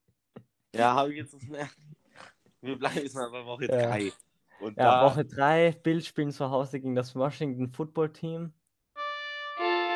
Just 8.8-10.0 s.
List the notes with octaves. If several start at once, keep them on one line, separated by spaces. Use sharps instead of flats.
D5
F4 A4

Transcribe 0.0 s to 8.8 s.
Ja, habe ich jetzt. Wir bleiben jetzt mal bei Woche 3. Ja. Und ja, da, Woche 3, Bild spielen zu Hause gegen das Washington Football Team.